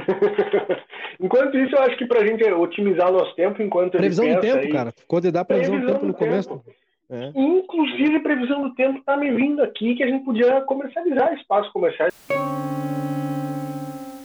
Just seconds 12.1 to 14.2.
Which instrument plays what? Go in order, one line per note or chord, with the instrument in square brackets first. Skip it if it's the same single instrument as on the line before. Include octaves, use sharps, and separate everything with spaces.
[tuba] D3 [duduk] C4 [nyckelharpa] C#4 [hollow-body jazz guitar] C#5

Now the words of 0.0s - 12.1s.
enquanto isso, eu acho que pra gente otimizar o nosso tempo, enquanto Previsão do tempo, aí- cara. Ficou de dar previsão do Previsão tempo no do começo. tempo. É. Inclusive, previsão do tempo tá me vindo aqui que a gente podia comercializar espaço comercial